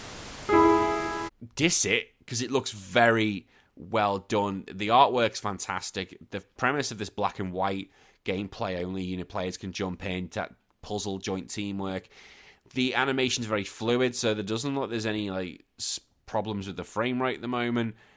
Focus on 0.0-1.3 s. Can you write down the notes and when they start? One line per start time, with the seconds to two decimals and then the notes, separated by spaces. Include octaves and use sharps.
0.49 E4 G#4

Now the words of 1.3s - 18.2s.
diss it because it looks very well done. The artwork's fantastic. The premise of this black and white gameplay only, know, players can jump in, that puzzle, joint teamwork. The animation's very fluid, so there doesn't look like there's any like problems with the frame rate at the moment.